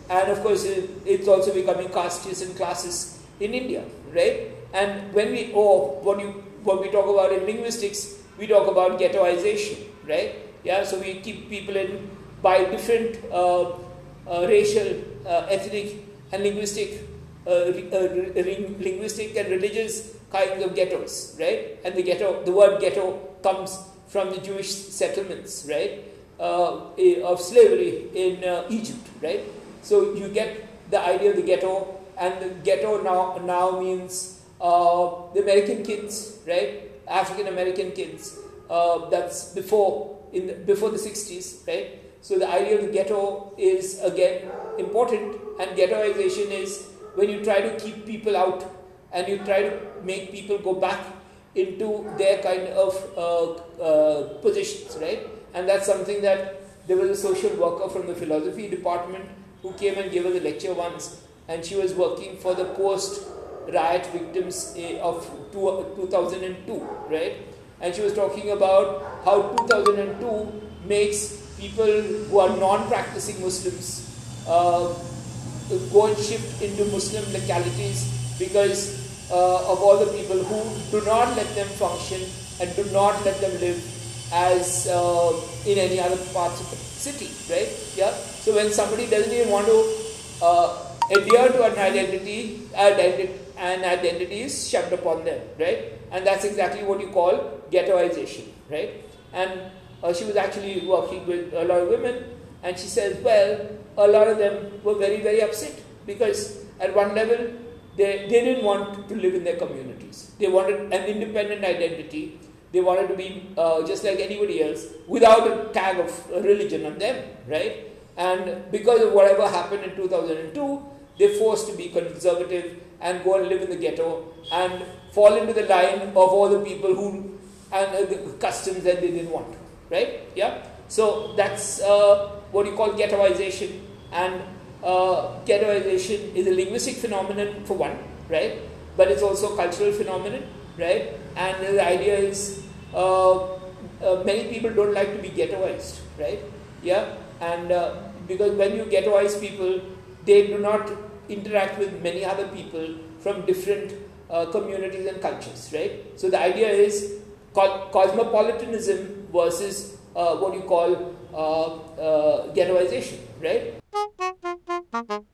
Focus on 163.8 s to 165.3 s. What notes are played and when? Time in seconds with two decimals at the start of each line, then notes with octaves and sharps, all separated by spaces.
163.95 G#4
164.20 F#4
164.44 F4
164.69 F4
164.94 A#3
165.10 G#3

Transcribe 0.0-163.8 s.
and of course it's also becoming castes and classes in India, right? And when we oh what you what we talk about in linguistics, we talk about ghettoization, right? Yeah, so we keep people in by different uh, uh, racial, uh, ethnic, and linguistic, uh, uh, linguistic and religious kinds of ghettos, right? And the ghetto, the word ghetto comes from the Jewish settlements, right, uh, of slavery in Egypt, right? So you get the idea of the ghetto, and the ghetto now now means uh, the American kids, right? African American kids. Uh, that's before in the, before the 60s, right? So the idea of the ghetto is again important, and ghettoization is when you try to keep people out and you try to make people go back into their kind of uh, uh, positions, right? And that's something that there was a social worker from the philosophy department who came and gave us a lecture once, and she was working for the post riot victims eh, of 2002, right? And she was talking about how 2002 makes people who are non-practicing Muslims uh, go and shift into Muslim localities because uh, of all the people who do not let them function and do not let them live as uh, in any other parts of the city, right? Yeah. So when somebody doesn't even want to uh, adhere to an identity, an identity is shoved upon them, right? And that's exactly what you call ghettoization, right? And uh, she was actually working with a lot of women, and she says, well, a lot of them were very, very upset because at one level they, they didn't want to live in their communities. They wanted an independent identity. They wanted to be uh, just like anybody else without a tag of religion on them, right? And because of whatever happened in 2002, they're forced to be conservative and go and live in the ghetto and fall into the line of all the people who and uh, the customs that they didn't want, right? Yeah. So that's uh, what you call ghettoization, and uh, ghettoization is a linguistic phenomenon for one, right? But it's also a cultural phenomenon, right? And the idea is uh, uh, many people don't like to be ghettoized, right? Yeah, and uh, because when you ghettoize people, they do not interact with many other people from different uh, communities and cultures, right? So the idea is co- cosmopolitanism versus uh, what you call uh, ghettoization, right?